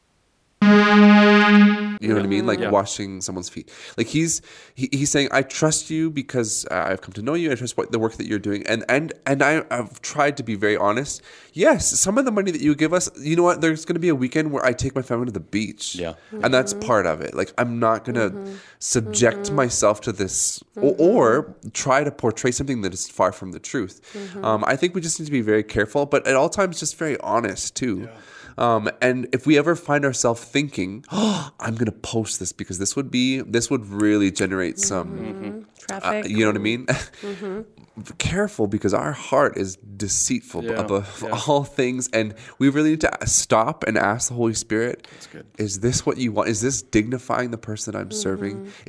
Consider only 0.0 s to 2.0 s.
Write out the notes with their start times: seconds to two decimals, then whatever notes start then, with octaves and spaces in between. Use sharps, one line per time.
0.62 G#3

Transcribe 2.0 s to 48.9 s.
You know what I mean? Like Yeah. washing someone's feet. Like he's he, he's saying, I trust you because uh, I've come to know you. I trust what the work that you're doing. And and and I, I've tried to be very honest. Yes, some of the money that you give us, you know what? There's going to be a weekend where I take my family to the beach. Yeah. and that's mm-hmm. part of it. Like I'm not going to mm-hmm. subject mm-hmm. myself to this or, or try to portray something that is far from the truth. Um, I think we just need to be very careful, but at all times, just very honest too. Um, and if we ever find ourselves thinking, oh, "I'm going to post this because this would be this would really generate some," uh, Traffic. you know what I mean? Careful because our heart is deceitful Yeah, above yeah. all things, and we really need to stop and ask the Holy Spirit: good. Is this what you want? Is this dignifying the person I'm serving? Mm-hmm.